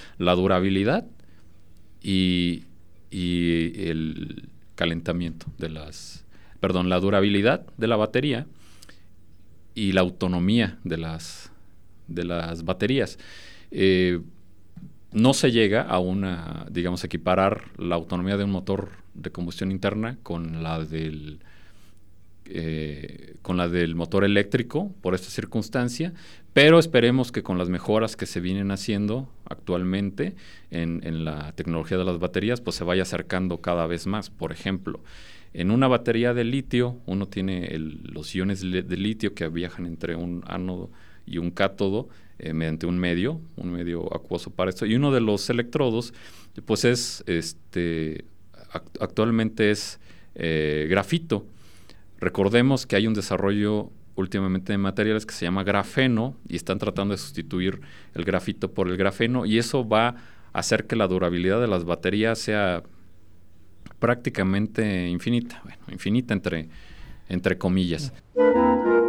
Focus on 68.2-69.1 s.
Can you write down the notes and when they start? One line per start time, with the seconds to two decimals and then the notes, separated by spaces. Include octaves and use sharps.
68.37 A3 D4 A#4 B4
68.53 D#2 A#3 C4 E4 B4 A#5
68.83 G#3 F4 A#4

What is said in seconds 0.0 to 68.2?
la durabilidad y, y el calentamiento de las... Perdón, la durabilidad de la batería y la autonomía de las, de las baterías. Eh, no se llega a una, digamos, equiparar la autonomía de un motor de combustión interna con la del eh, con la del motor eléctrico por esta circunstancia, pero esperemos que con las mejoras que se vienen haciendo actualmente en, en la tecnología de las baterías, pues se vaya acercando cada vez más. Por ejemplo, en una batería de litio, uno tiene los iones de litio que viajan entre un ánodo y un cátodo eh, mediante un medio, un medio acuoso para esto. Y uno de los electrodos, pues es, este, act actualmente es eh, grafito. Recordemos que hay un desarrollo últimamente de materiales que se llama grafeno y están tratando de sustituir el grafito por el grafeno y eso va a hacer que la durabilidad de las baterías sea prácticamente infinita, bueno, infinita entre, entre comillas.